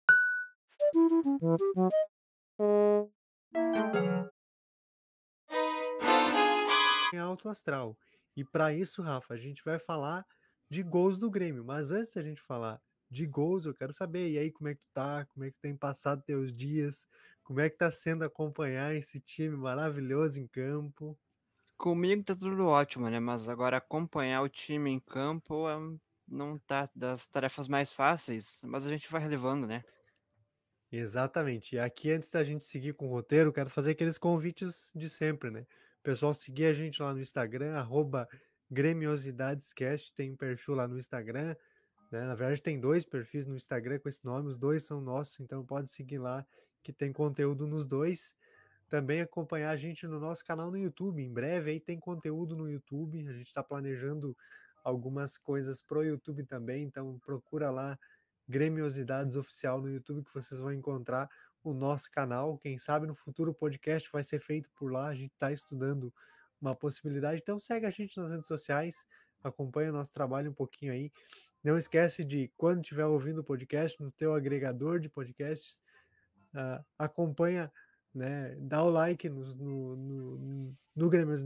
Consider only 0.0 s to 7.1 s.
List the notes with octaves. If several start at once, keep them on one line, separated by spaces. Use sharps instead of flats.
F#6
D5
E4
E4
C#4
E3
G4
F#3
D#5
G#3
A#3 E4 E5
G#3 A3 G5
D3 E3 F#3 G#4 C#5 F#5 F6
D#4 B4
B3 D4 D#4 F4 A4 C5
F4 G#4 G#5
B5 C6 D6 D#6 F#6 G#6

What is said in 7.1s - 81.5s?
em alto astral. E para isso, Rafa, a gente vai falar de gols do Grêmio. Mas antes da gente falar de gols, eu quero saber, e aí, como é que tu tá? Como é que tu tem passado teus dias? Como é que tá sendo acompanhar esse time maravilhoso em campo? Comigo tá tudo ótimo, né? Mas agora acompanhar o time em campo é- não tá das tarefas mais fáceis, mas a gente vai relevando, né? Exatamente. E aqui, antes da gente seguir com o roteiro, quero fazer aqueles convites de sempre, né? Pessoal, seguir a gente lá no Instagram, arroba GremiosidadesCast, tem um perfil lá no Instagram, né? Na verdade, tem dois perfis no Instagram com esse nome, os dois são nossos, então pode seguir lá, que tem conteúdo nos dois. Também acompanhar a gente no nosso canal no YouTube. Em breve aí tem conteúdo no YouTube. A gente está planejando algumas coisas pro YouTube também, então procura lá Gremiosidades Oficial no YouTube que vocês vão encontrar o nosso canal. Quem sabe no futuro o podcast vai ser feito por lá. A gente está estudando uma possibilidade. Então segue a gente nas redes sociais, acompanha o nosso trabalho um pouquinho aí. Não esquece de, quando estiver ouvindo o podcast, no teu agregador de podcasts, ah, acompanha, né, dá o like no, no, no, no